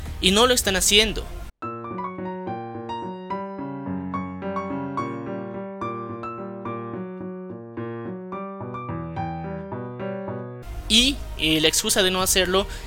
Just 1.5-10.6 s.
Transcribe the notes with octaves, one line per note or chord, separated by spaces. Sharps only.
A#2 E6
D6
F#3
B5
C#6
F#3
A#5
A#2 G5
A#2
A#5
F#3
G3 B5
C#3
F#2
F#2 C#6
G3
C#6
C#3
A#2 C#6
G3
G3
A#2 D6
A#2
E6
G3
A#2 D6
F#3
F#3
A#2
A#2
F#3
G3 D6
B2
D6
E2
E2 G5
G3
B2
G3 C#5
B2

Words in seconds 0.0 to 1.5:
y no lo están haciendo.